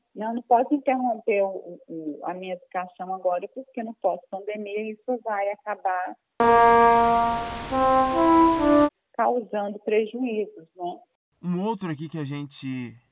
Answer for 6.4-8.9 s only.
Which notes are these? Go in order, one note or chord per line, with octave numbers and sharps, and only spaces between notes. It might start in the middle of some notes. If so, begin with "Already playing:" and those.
Already playing: A#3
C4
E4
D4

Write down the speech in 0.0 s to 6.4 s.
né? Eu não posso interromper o, o, a minha educação agora, porque no pós-pandemia isso vai acabar